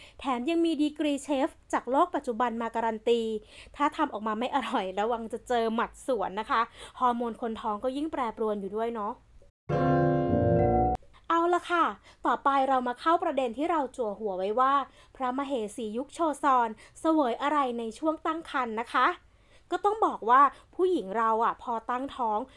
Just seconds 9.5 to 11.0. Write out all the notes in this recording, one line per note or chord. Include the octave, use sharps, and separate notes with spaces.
E1 D3 F3 C4 F4 G#4 B4 D5
A#1 F#2 E3 F3
B1 B4 F#5